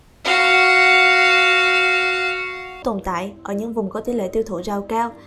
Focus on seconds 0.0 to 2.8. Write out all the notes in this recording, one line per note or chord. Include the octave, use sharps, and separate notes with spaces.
F#4 F5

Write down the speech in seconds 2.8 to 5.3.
tồn tại ở những vùng có tỷ lệ tiêu thụ rau cao